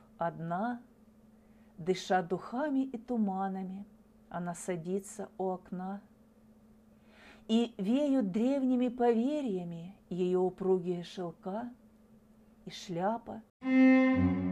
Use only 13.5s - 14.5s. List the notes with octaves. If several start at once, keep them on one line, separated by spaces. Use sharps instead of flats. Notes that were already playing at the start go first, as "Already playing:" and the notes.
C4
F#2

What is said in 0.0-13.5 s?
одна, Дыша духами и туманами, Она садится у окна. И веют древними поверьями Ее упругие шелка— и шляпа